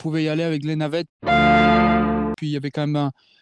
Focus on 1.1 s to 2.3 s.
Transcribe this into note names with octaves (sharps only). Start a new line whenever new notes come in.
D2 D3 F3 F5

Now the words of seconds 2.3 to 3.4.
Puis il y avait quand même un-